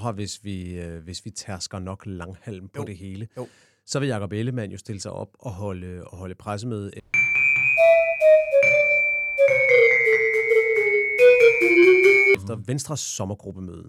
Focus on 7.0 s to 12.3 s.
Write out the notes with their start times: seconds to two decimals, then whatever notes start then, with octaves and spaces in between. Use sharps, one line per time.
7.14 D7
7.35 D#7
7.56 D#7
7.78 E5
8.21 D#5
8.52 C#5
8.63 D5 D7
9.38 C#5
9.48 C5 C#7
9.69 B4 C7
9.77 A#4
9.91 B6
10.05 A4
10.13 B6
10.34 A4 C#7
10.49 A#4
10.54 A4
10.76 G#4 C#7
11.19 B4 D#7
11.40 A#4 D7
11.61 F4 C#7
11.82 F#4 D7
12.04 G4 C#7